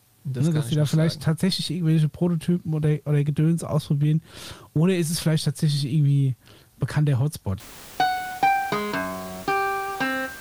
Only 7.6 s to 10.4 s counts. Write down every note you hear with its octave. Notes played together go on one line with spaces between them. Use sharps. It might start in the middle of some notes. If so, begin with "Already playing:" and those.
F#5
G5
G#3
F#2
G4
C4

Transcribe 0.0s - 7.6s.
Das ne, dass sie da vielleicht sagen. tatsächlich irgendwelche Prototypen oder, oder Gedöns ausprobieren. Oder ist es vielleicht tatsächlich irgendwie bekannter Hotspot?